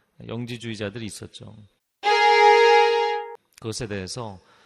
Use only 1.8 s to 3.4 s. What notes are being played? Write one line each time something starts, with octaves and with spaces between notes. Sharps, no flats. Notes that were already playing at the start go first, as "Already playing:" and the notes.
G#4 A#4